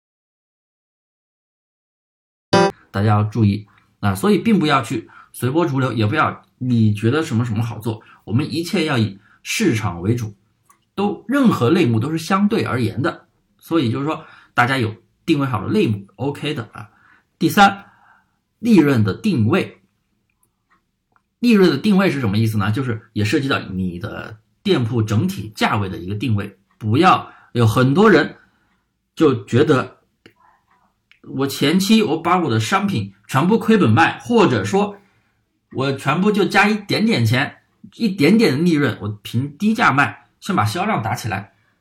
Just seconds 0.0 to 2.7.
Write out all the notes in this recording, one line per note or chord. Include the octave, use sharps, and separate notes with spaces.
F3 G3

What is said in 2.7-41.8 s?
大家要注意啊。所以并不要去随波逐流，也不要你觉得什么什么好做，我们一切要以市场为主，都任何类目都是相对而言的。所以就是说，大家有 定位好的类目，OK 的啊。第三，利润的定位，利润的定位是什么意思呢？就是也涉及到你的店铺整体价位的一个定位。不要有很多人就觉得，我前期我把我的商品全部亏本卖，或者说我全部就加一点点钱，一点点的利润，我凭低价卖，先把销量打起来。